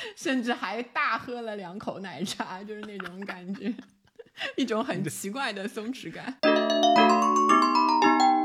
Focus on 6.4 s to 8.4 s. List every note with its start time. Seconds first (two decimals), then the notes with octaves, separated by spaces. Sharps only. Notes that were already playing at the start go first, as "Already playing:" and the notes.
6.43 A3 D4 F#4 A4 D#5
6.56 E5
6.70 E5
6.83 F5
6.96 A3 D4 F#4 A4 B5
7.10 C6
7.22 C#6
7.36 C#6
7.49 B3 D#4 G4 D6
7.62 C6
7.75 B5
7.89 A#5
8.02 B3 D#4 G4 G#5
8.20 G5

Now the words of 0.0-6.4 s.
甚至还大喝了两口奶茶，就是那种感觉。一种很奇怪的松弛感。